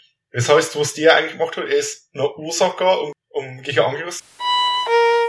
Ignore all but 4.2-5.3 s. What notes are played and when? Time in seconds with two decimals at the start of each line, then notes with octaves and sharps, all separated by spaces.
4.42 B5
4.89 A#4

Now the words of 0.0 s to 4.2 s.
Das heißt, was der eigentlich gemacht hat, er ist nach Osaka, um, um gegen Angerus